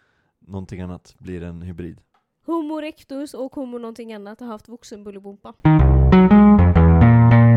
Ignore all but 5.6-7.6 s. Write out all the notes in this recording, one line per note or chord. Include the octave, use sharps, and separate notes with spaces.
D#3
C2
F#3
G#3
F2
E2
A#2
A#2